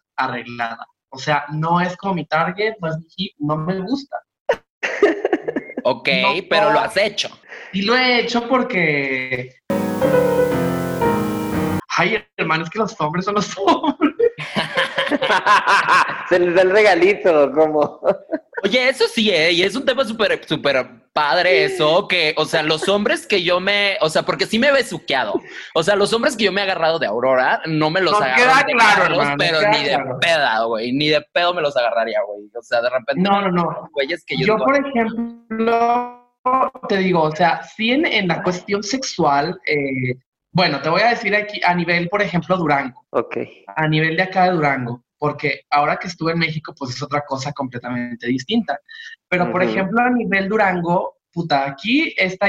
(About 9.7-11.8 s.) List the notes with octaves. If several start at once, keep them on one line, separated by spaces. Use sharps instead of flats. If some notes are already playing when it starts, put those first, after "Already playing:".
Already playing: G#2 D#3 F#3 B3 C#5
D2 D3 F#3 C5
B4
A#4
B4
F2 C3 F3
A#1 G#2 D#3 A#4
G1 F#2 D#3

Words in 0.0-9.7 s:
arreglada. O sea, no es como mi target, no es mi hit, no me gusta. ok, No, pero no. lo has hecho. Y lo he hecho porque,